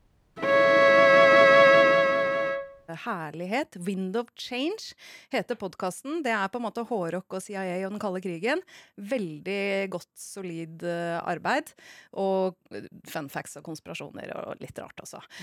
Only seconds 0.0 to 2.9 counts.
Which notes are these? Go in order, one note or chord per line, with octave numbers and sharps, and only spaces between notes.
C#5 E5